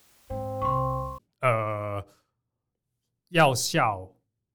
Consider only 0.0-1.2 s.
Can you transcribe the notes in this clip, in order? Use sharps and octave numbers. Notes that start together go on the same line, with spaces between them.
G#2 C4
C2 C6 C#6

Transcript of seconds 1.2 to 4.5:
呃药效，